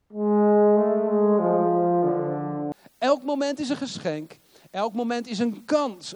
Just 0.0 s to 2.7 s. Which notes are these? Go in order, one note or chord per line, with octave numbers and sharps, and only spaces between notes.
G#3
A3
G#3
F3
D3